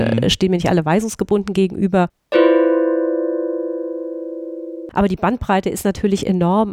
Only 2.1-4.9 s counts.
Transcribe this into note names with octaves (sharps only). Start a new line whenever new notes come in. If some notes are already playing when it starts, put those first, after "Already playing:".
E4 F4 B4 C5 D5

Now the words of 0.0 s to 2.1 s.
Äh, stehen mir nicht alle weisungsgebunden gegenüber.